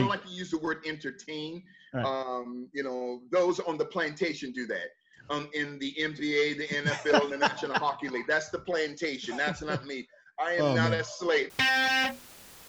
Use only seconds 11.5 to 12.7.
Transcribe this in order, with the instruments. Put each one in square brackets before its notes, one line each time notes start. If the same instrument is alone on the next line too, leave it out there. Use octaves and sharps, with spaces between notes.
[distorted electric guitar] C4